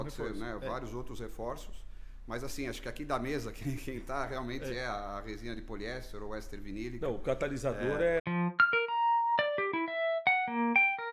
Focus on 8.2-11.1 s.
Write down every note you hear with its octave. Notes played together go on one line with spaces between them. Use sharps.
F3
F6
A#4
A#5
D5
G4
E4
E5
F#5
A#3
G5
A#4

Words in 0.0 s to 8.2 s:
um reforço. ser né, é. vários outros reforços. Mas assim, acho que aqui da mesa, quem, quem tá realmente é. é a resina de poliéster ou éster vinílica. Não, o catalisador é,